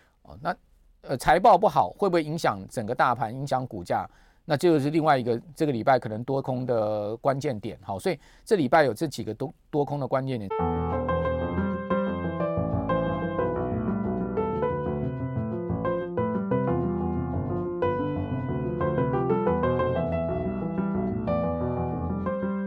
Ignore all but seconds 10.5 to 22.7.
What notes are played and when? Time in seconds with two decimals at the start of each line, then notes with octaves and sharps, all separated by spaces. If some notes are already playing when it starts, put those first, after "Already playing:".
Already playing: A4
10.59 E2
10.75 E1
10.92 E1 C5
11.08 E2 C5
11.25 E1 C5
11.41 F2
11.58 G3
11.74 G3
11.90 G3 C5
12.07 F2
12.24 E3
12.40 E3 D5
12.57 A1
12.73 A1
12.89 E3 C5
13.06 G2
13.22 E3
13.38 B1 B4
13.56 B1
13.72 A2
13.88 G3
14.05 B1
14.21 G3
14.37 E1 A4
14.53 D2
14.62 B4
14.70 D2
14.86 D2
15.03 C3
15.20 C3
15.36 A2
15.52 F3
15.69 A1
15.85 F3 C5
16.01 F3
16.17 A2 B4
16.35 G3
16.51 C3 B4
16.67 E2 F4
16.83 G3
17.00 E2
17.16 C3
17.33 G1
17.50 F3
17.65 F3
17.82 G1 B4
17.99 D3
18.16 G1
18.31 C3
18.49 D2
18.64 F3
18.81 D2 C5
18.97 C3 B4
19.13 F3 G4
19.30 G3 A4
19.46 E2 B4
19.63 B2 C5
19.79 F1 C5
19.95 E2 E5
20.12 E2 E5
20.28 B1
20.45 G3
20.62 E3
20.78 G3
20.94 B1
21.11 A2
21.27 E2 D5
21.43 E2
21.60 B2
21.77 E2
21.92 F1
22.10 G3
22.26 G3 C5
22.42 G3